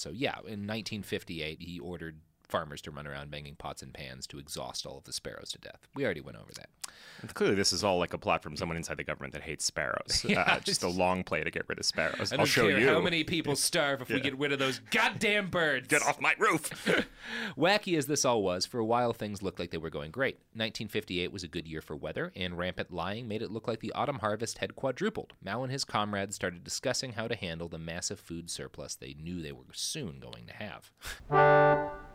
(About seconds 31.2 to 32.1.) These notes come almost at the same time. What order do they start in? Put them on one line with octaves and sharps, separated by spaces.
D3 G4 D4